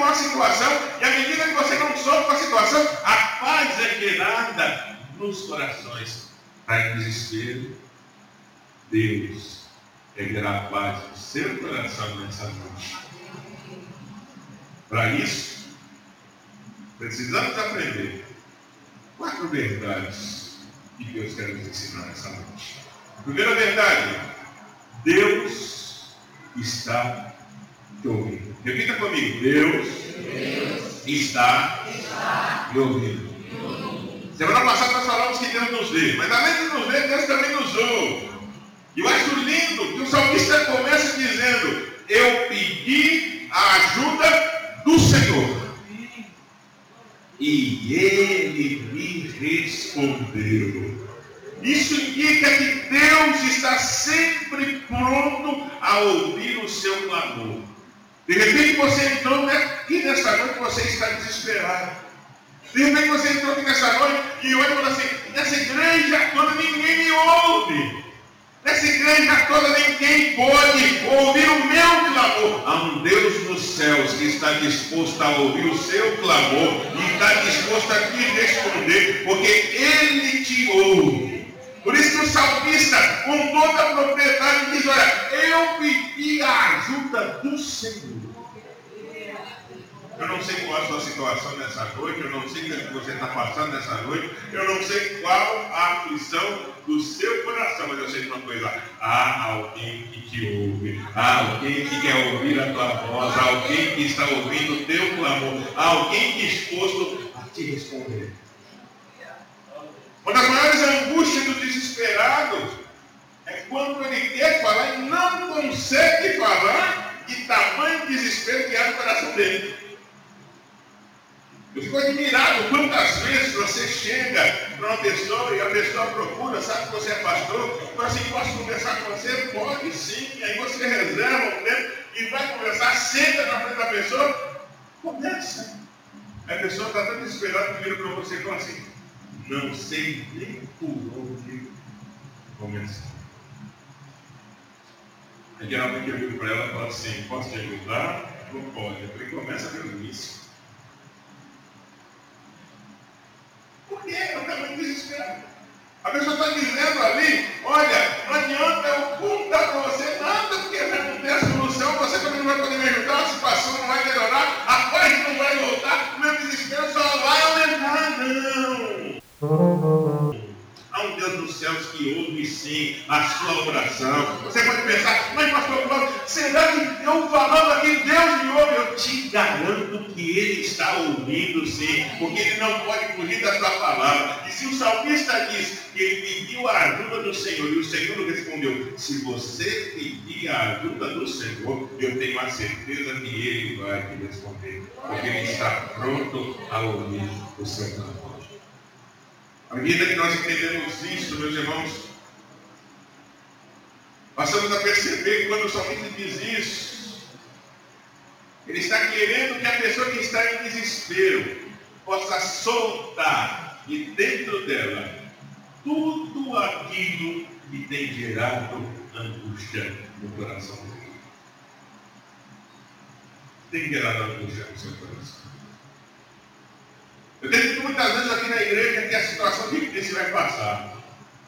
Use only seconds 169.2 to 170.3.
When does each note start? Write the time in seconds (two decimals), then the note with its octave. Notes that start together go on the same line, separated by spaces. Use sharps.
169.42 D3
169.50 D#3
169.58 F3
169.80 D#3
170.03 D3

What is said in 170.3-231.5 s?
Um Deus dos céus que ouve sim a sua oração. Você pode pensar, mas pastor Cláudio, será que eu falando aqui, Deus me ouve? Eu te garanto que Ele está ouvindo sim, porque Ele não pode fugir da sua palavra. E se o salmista diz que ele pediu a ajuda do Senhor e o Senhor respondeu, se você pedir a ajuda do Senhor, eu tenho a certeza que Ele vai te responder, porque Ele está pronto a ouvir o clamor. À medida que nós entendemos isso, meus irmãos, passamos a perceber que quando o salmista diz isso, ele está querendo que a pessoa que está em desespero possa soltar de dentro dela tudo aquilo que tem gerado angústia no coração dele. Tem gerado angústia no seu coração. Eu tenho dito muitas vezes aqui na igreja que a situação difícil vai passar.